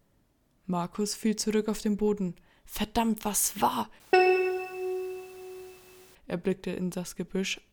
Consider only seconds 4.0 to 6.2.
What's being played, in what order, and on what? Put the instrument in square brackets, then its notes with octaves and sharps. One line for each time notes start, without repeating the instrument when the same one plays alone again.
[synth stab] F#4 E7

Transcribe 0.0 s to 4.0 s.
Markus fiel zurück auf den Boden. Verdammt, was war?